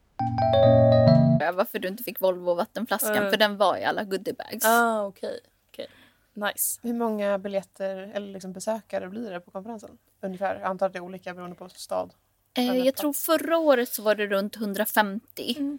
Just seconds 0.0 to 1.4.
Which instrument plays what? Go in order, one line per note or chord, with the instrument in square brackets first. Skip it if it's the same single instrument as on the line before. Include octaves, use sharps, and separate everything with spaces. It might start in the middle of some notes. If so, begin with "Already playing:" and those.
[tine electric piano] A#2 A#3 C#4 G5
G5
E5
C#5
A#2 A#3 C#4 D#5
D#5
C#3 E3 A#3 E5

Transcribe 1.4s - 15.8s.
jag varför du inte fick Volvo vattenflaskan. Mm. För den var i alla goodiebags. Ah, okej. okej. Nice. Hur många biljetter eller liksom besökare blir det på konferensen? Ungefär. Jag antar att det är olika beroende på stad. Eh, jag tror förra året så var det runt 150.